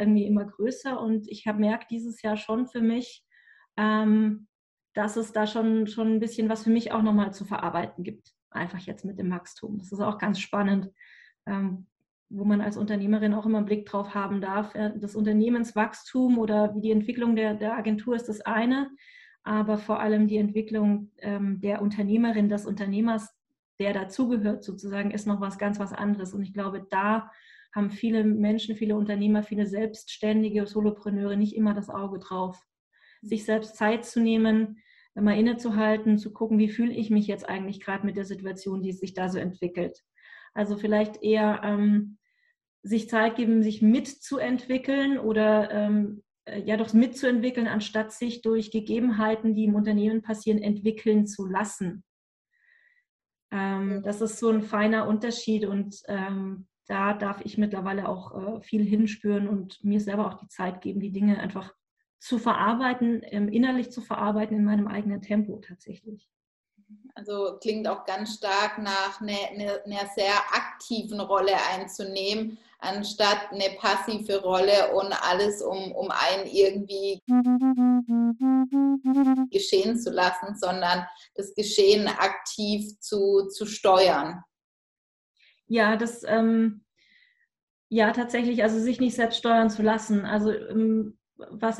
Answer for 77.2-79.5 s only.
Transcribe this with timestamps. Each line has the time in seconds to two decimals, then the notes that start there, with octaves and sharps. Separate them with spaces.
77.28 B3
77.44 B3
77.60 C4
77.76 B3
78.08 A#3
78.40 C4
78.72 C#4
79.04 C4
79.14 C#4
79.24 C4
79.36 C4